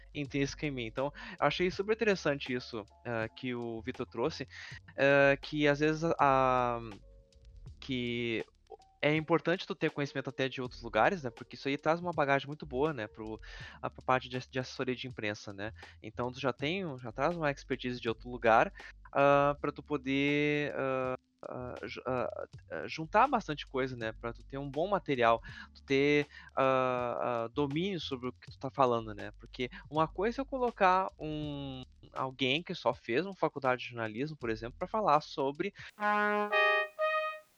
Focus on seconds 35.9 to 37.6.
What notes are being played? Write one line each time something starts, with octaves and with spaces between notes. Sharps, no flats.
G#3
G4 G#4 D#5
D#5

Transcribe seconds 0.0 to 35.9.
intrínseca em mim, então achei achei super interessante isso uh, que o Vitor trouxe, uh, que às vezes a, que é importante tu ter conhecimento até de outros lugares, né? Porque isso aí traz uma bagagem muito boa, né? Para a parte de, de, assessoria de imprensa, né? Então tu já tem, já traz uma expertise de outro lugar uh, ah, para tu poder uh, uh, juntar bastante coisa, né? Para tu ter um bom material, tu ter domínio sobre o que tu tá falando, né? Porque uma coisa é eu colocar um alguém que só fez uma faculdade de jornalismo, por exemplo, para falar sobre,